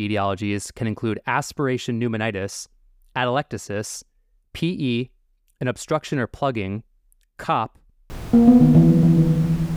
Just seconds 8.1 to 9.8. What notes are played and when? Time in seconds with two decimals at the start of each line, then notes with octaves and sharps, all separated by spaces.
8.33 A#3
8.48 B3
8.61 D#3
8.75 E3
8.89 F#3
9.03 E3
9.17 D#3
9.31 D#3
9.44 E3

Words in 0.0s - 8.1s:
etiologies can include aspiration pneumonitis, atelectasis, PE, an obstruction or plugging, COP,